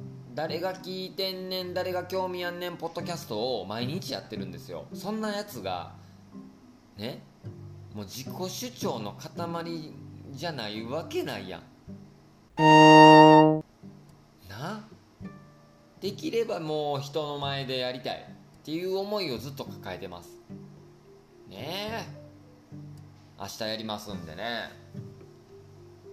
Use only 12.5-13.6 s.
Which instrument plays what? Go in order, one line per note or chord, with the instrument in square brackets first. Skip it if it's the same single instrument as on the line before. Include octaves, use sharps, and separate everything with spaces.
[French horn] D#3 [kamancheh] A#5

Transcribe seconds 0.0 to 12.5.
誰が聞いてんねん誰が興味あんねんポッドキャストを毎日やってるんですよ。そんなやつがねもう自己主張の塊じゃないわけないやん。